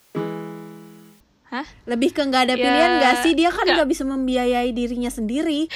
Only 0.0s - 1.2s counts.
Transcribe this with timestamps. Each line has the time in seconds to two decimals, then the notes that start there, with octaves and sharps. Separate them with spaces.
0.15 E3 G#3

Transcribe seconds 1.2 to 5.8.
Hah? Lebih ke nggak ada Ya, pilihan nggak sih? Dia kan enggak. nggak bisa membiayai dirinya sendiri.